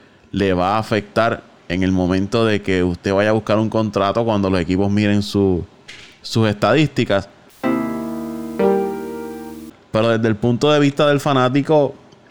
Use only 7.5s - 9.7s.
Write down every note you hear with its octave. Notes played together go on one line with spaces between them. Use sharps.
D#2 C3 E4
G3 G4 A#4